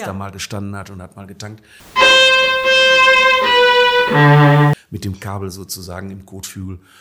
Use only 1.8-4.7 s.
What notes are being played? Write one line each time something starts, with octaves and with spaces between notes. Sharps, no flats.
C5
C5
B4
D3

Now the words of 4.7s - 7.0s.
mit dem Kabel sozusagen im Kotflügel.